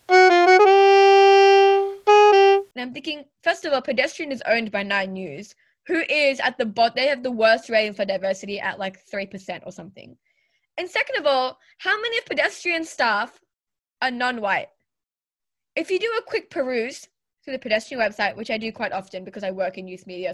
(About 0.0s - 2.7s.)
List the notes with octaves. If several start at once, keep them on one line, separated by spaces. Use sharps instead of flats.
F#4
F4
F#4
G#4
G4
G#4
G4